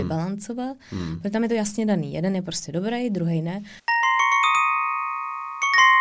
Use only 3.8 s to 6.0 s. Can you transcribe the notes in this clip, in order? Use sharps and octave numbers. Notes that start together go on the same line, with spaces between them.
A#5 A#6
C6 C7
C#6 C#7
C#6 C#7
D#6 D#7
D#6 D#7
C#6 C#7
A#6
C6 C7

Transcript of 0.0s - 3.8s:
vybalancovat. Hmm. Protože tam je to jasně daný. Jeden je prostě dobrý, druhý ne.